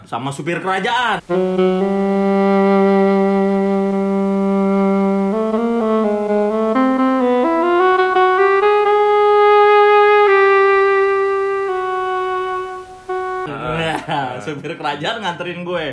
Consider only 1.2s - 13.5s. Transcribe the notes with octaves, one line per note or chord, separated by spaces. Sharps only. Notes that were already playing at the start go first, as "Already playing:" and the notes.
F3
F#3
F#3
G3
G3
A3
A3
A#3
A3
G#3
G#3
A3
C4
C4
B3
E4
F4
F#4
F#4
F#4
G4
G#4
G#4
G4
F#4
F#4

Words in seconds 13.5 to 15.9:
Ah. Nah, supir kerajaan nganterin gue.